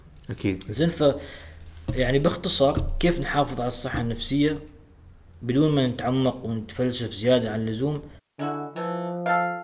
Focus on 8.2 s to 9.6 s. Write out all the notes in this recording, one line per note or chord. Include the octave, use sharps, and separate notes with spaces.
D3 G#3 E4 F#4
E3 F3 A3
A4 F5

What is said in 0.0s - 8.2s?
أكيد. زين ف يعني باختصار كيف نحافظ على الصحة النفسية بدون ما نتعمق ونتفلسف زيادة عن اللزوم؟